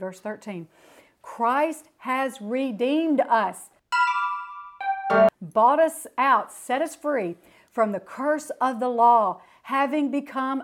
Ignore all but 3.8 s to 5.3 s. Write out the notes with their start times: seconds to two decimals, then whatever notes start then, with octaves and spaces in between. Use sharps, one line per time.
3.92 B5 F6 E7
4.07 D6
4.81 G5
5.10 G3 A3 F6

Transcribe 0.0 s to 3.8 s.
verse 13, Christ has redeemed us,